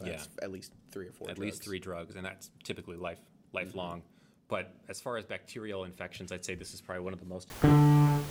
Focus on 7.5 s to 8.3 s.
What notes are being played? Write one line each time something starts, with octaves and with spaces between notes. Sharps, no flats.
D3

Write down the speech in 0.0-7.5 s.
That's Yeah. at least three or four. at least three drugs, and that's typically life lifelong. Mm-hmm. But as far as bacterial infections, I'd say this is probably one of the most